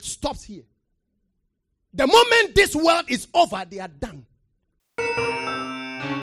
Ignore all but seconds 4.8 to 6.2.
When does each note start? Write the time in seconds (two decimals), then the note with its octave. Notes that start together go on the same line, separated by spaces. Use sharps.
4.98 A#4 B4 C#7 E7
5.17 C3 A#4 D7 F7
5.47 E6 G6
6.00 C#3 C#4 D4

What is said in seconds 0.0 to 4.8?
stops here. The moment this world is over, they are done.